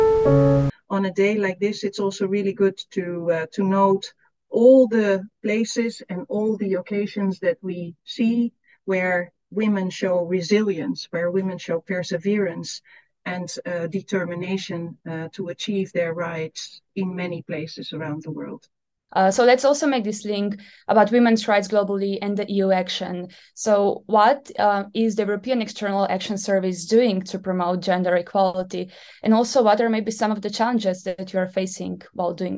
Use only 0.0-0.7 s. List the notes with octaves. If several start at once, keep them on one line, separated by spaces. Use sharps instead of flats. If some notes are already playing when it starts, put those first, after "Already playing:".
Already playing: A4
C#3 C#4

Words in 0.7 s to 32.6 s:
on a day like this, it's also really good to, uh, to note all the places and all the occasions that we see where women show resilience, where women show perseverance, and uh, determination uh, to achieve their rights in many places around the world. Uh, so let's also make this link about women's rights globally and the EU action. So, what uh, is the European External Action Service doing to promote gender equality, and also what are maybe some of the challenges that you are facing while doing